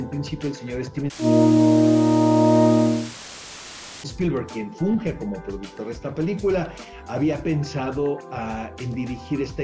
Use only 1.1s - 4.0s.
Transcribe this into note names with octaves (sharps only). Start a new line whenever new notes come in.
A#2 D#4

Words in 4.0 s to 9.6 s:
Spielberg, quien funge como productor de esta película, había pensado ah, en dirigir esta